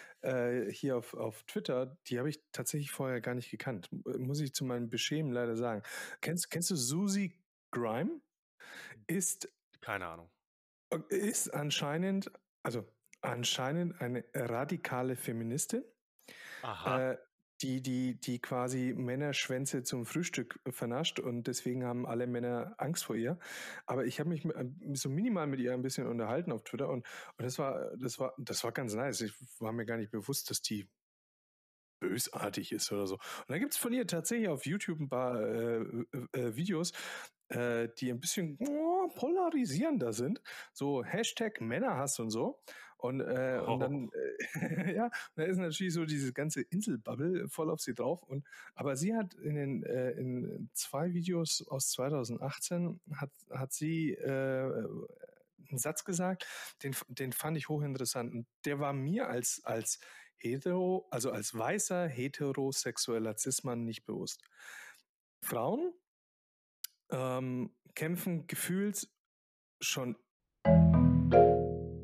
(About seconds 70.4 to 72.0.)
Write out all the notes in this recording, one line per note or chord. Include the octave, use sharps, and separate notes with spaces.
E2 D3 E3 G#3 C#5
B2 D#3 B3
F4 G#4 A#4 C5 D5 F5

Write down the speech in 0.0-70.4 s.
äh, hier auf, auf Twitter, die habe ich tatsächlich vorher gar nicht gekannt. Muss ich zu meinem Beschämen leider sagen. Kennst, kennst du Susie Grime? Ist, Keine Ahnung. ist anscheinend, also anscheinend eine radikale Feministin Aha. äh, die, die, die quasi Männerschwänze zum Frühstück vernascht und deswegen haben alle Männer Angst vor ihr. Aber ich habe mich mit- so minimal mit ihr ein bisschen unterhalten auf Twitter und, und das war, das war, das war ganz nice. Ich war mir gar nicht bewusst, dass die bösartig ist oder so. Und da gibt es von ihr tatsächlich auf YouTube ein paar äh, äh, Videos, äh, die ein bisschen polarisierender sind. So Hashtag Männerhass und so. Und, äh, Oh. und dann, äh, ja, da ist natürlich so diese ganze Inselbubble voll auf sie drauf. Und, aber sie hat in den äh, in zwei Videos aus 2018 hat, hat sie äh, einen Satz gesagt, den, den fand ich hochinteressant. Und der war mir als, als hetero, also als weißer heterosexueller Cis-Mann nicht bewusst. Frauen ähm, kämpfen gefühlt schon